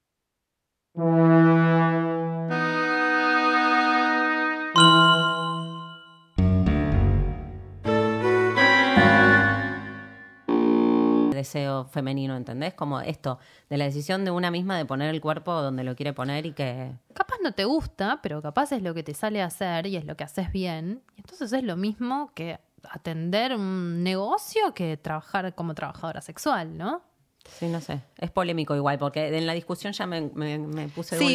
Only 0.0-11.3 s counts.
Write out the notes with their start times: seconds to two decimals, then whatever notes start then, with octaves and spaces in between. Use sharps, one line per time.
0.98 E3
2.50 B3 D#4
4.76 E3 C6 F6 F#7
6.38 F#2
6.66 D2
6.92 F#1
7.85 A2 A4 D5
8.22 F#4 B4
8.56 C4 C#4 C#5 B5
8.96 G#1 F#4 A6
10.48 A#1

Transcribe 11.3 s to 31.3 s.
deseo femenino, ¿entendés? Como esto, de la decisión de una misma de poner el cuerpo donde lo quiere poner y que... capaz no te gusta, pero capaz es lo que te sale a hacer y es lo que haces bien. Y entonces es lo mismo que atender un negocio que trabajar como trabajadora sexual, ¿no? Sí, no sé. Es polémico igual, porque en la discusión ya me, me- me puse de Sí, un